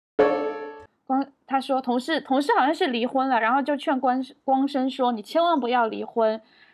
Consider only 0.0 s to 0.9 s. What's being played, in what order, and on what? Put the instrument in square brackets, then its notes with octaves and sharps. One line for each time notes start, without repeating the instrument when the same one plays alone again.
[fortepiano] A4 C#5 D5